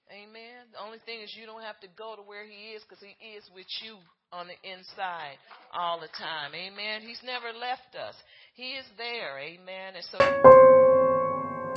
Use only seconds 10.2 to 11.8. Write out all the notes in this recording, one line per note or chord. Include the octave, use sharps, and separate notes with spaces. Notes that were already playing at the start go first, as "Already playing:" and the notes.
Already playing: C#5 C#6
C5 C6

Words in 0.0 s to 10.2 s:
Amen. The only thing is you don't have to go to where he is because he is with you on the inside all the time. Amen. He's never left us. He is there. Amen. And so